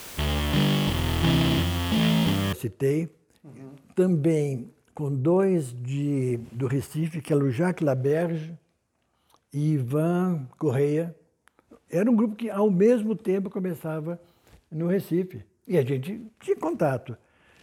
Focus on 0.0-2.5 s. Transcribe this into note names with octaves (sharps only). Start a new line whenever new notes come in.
D2
D3 G3
E1
D2 C3 E3
F2
E3 A3
G2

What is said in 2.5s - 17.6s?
citei, uhum. também com dois de, do Recife, que era o Jacques Laberge e Ivan Correia. Era um grupo que, ao mesmo tempo, começava no Recife. E a gente tinha contato.